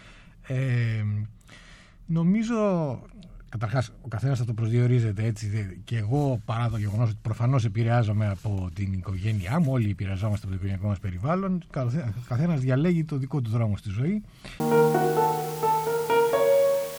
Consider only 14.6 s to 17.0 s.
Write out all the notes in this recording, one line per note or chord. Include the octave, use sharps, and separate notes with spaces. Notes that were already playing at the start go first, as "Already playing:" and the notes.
Already playing: D#3 A#3
A#4
F#4
A4
A4
A#4
A#4
C#5